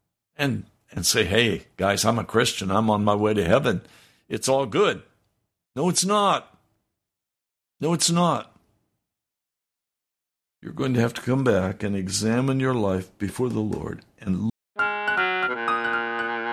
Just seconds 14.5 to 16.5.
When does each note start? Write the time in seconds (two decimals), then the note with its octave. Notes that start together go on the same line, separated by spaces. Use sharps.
14.78 G#3 F6
15.08 F#6
15.16 F#3 F6
15.43 F6
15.48 B2
15.55 A#2
15.68 D#6
15.84 F#6
15.93 F6
16.19 F#6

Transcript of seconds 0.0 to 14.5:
And and say, "Hey, guys, I'm a Christian. I'm on my way to heaven. It's all good." No, it's not. No, it's not. You're going to have to come back and examine your life before the Lord and